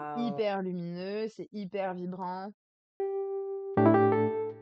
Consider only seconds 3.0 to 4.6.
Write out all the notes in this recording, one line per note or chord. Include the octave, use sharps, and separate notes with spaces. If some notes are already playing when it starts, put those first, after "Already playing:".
Already playing: G4
A2 A3 D4 G4
E4
G4
A4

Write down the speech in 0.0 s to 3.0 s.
Hyper lumineux, c'est hyper vibrant.